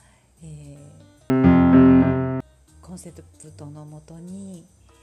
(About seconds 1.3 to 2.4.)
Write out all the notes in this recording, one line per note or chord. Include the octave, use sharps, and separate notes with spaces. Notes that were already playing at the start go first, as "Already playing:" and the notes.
Already playing: C3
F2
C3
C3